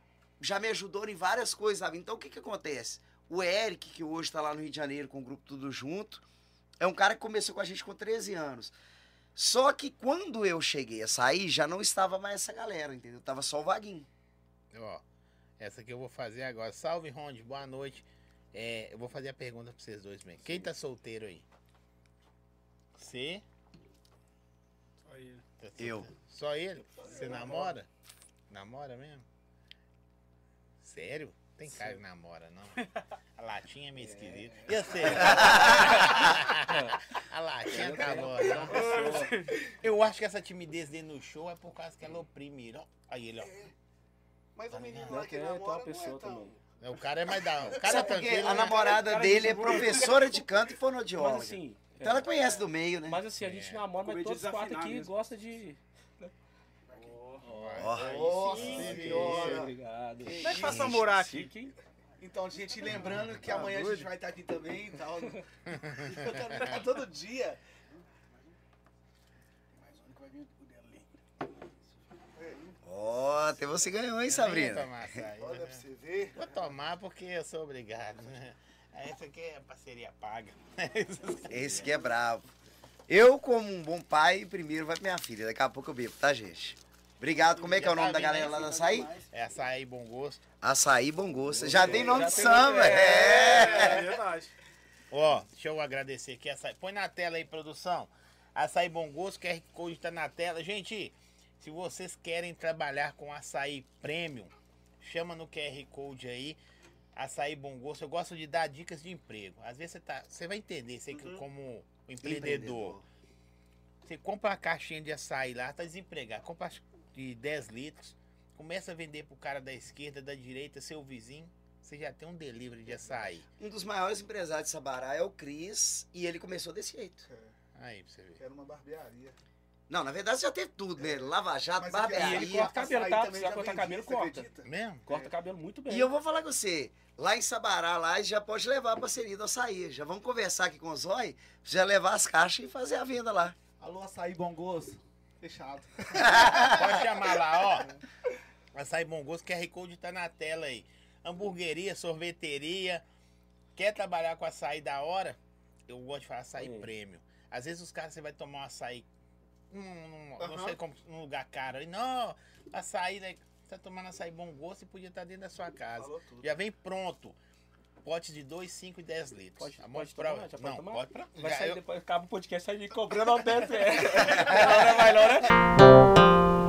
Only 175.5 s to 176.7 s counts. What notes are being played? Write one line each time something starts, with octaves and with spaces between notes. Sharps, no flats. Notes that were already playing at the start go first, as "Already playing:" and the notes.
Already playing: F3 A#3
C3 G3
F3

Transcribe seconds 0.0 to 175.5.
já me ajudou em várias coisas, sabe? Então o que que acontece? O Eric, que hoje tá lá no Rio de Janeiro com o grupo Tudo Junto, é um cara que começou com a gente com 13 anos. Só que quando eu cheguei a sair, já não estava mais essa galera, entendeu? Tava só o Vaguinho. Ó, essa que eu vou fazer agora. Salve, Ronde, boa noite. É, eu vou fazer a pergunta pra vocês dois mesmo. Quem tá solteiro aí? Você? Só ele. Tá Eu. Só ele? Você namora? Namora mesmo? Sério? Tem cara que namora, não. A latinha é meio esquisita. E você? a latinha tá boa, não. Eu acho que essa timidez dele no show é por causa que ela oprime ele. ó. Aí ele, ó. Mas o menino Não, lá que namora uma pessoa não é tão... também. O cara é mais da. O cara é Sabe tranquilo. A né? namorada Cara, dele é professora de canto e fonoaudióloga. Mas assim. Então ela conhece do meio, né? Mas assim, a gente É. namora, mas todos os quatro aqui mesmo. gostam de. Ó. Nossa sim, senhora. Obrigado. Como é que faz namorar aqui? Chique? Então, gente, lembrando que amanhã a gente vai estar aqui também e tal. Eu quero ficar todo dia. Mais um que vai vir o. Ó, até você ganhou, hein, Sabrina? Olha né? pra você ver. Vou tomar porque eu sou obrigado, né? Essa aqui é parceria paga. Esse que é bravo. Eu, como um bom pai, primeiro vai pra minha filha. Daqui a pouco eu bebo, tá, gente? Obrigado. Como é que é o nome da galera lá da Açaí? É açaí bom gosto. Açaí Bom Gosto. Já tem nome Já de samba. nome, É. É verdade. Ó, deixa eu agradecer aqui. Açaí. Põe na tela aí, produção. Açaí Bom Gosto, QR Code tá na tela. Gente, se vocês querem trabalhar com açaí premium, chama no QR Code aí. Açaí Bom Gosto. Eu gosto de dar dicas de emprego. Às vezes você, tá, você vai entender, você que como empreendedor. Você compra uma caixinha de açaí lá, tá desempregado. Compra de 10 litros. Começa a vender pro cara da esquerda, da direita, seu vizinho. Você já tem um delivery de açaí. Um dos maiores empresários de Sabará é o Cris. E ele começou desse jeito. Aí, pra você ver. Quero uma barbearia. Não, na verdade já teve tudo, né? Lava Jato, Mas barbearia. E ele corta cabelo, tá? também Se cortar vendi, cabelo, corta. acredita? Mesmo? Corta cabelo muito bem. E eu vou falar com você, lá em Sabará, lá já pode levar a parceria do açaí. Já vamos conversar aqui com o Zói, já levar as caixas e fazer a venda lá. Alô, açaí bom gosto. Fechado. Pode chamar lá, ó. Açaí Bom Gosto, QR Code tá na tela aí. Hamburgueria, sorveteria. Quer trabalhar com açaí da hora? Eu gosto de falar açaí Sim. prêmio. Às vezes os caras, você vai tomar um açaí num, num- não Aham. sei como, num lugar caro. aí, Não, açaí, né? Você tá tomando açaí Bom Gosto e podia estar dentro da sua casa. Falou tudo. Já vem pronto. Potes de 2, 5 e 10 litros. Pode, Tá bom? pode Pra- tomar? Já pode não, tomar? pode pra... Vai já sair eu- depois, acaba o podcast, sai me cobrando ao DF. Vai Laura, vai Laura.